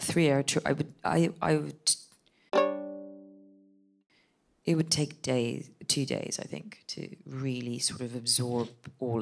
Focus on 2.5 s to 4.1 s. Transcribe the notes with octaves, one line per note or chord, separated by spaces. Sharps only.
G3 D4 C#5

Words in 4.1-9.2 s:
it would take days, two days, I think, to really sort of absorb all